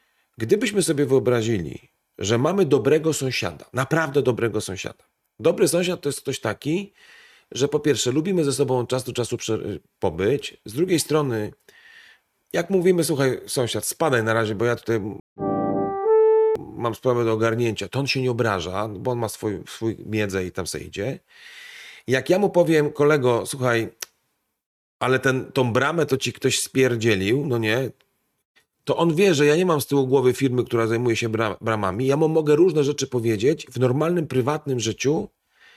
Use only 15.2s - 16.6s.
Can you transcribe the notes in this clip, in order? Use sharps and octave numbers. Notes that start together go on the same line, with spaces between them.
A1 G2 D3 G4
G4
A4